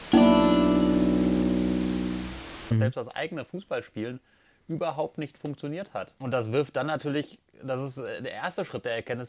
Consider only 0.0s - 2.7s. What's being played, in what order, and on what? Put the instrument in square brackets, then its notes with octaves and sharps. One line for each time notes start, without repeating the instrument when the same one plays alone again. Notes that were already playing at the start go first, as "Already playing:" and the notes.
[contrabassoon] B1 [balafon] A#3 [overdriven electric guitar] D4 D5 [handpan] E4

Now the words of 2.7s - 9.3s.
dass selbst das eigene Fußballspielen überhaupt nicht funktioniert hat. Und das wirft dann natürlich, das ist äh, der erste Schritt der Erkenntnis.